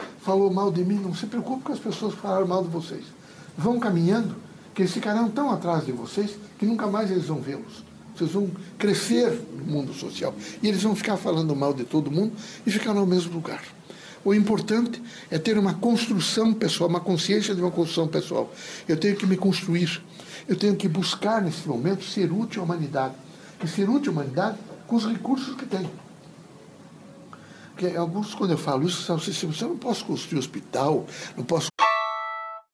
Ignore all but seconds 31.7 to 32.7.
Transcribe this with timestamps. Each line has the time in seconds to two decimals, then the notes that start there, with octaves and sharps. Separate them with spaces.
31.79 E5 A5 C#6 D6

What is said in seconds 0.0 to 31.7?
falou mal de mim, não se preocupe com as pessoas que falaram mal de vocês. Vão caminhando, que eles ficarão tão atrás de vocês que nunca mais eles vão vê-los. Vocês vão crescer no mundo social. E eles vão ficar falando mal de todo mundo e ficar no mesmo lugar. O importante é ter uma construção pessoal, uma consciência de uma construção pessoal. Eu tenho que me construir. Eu tenho que buscar, nesse momento, ser útil à humanidade. E ser útil à humanidade com os recursos que tenho. Porque alguns, quando eu falo isso, são assim, eu não posso construir hospital, não posso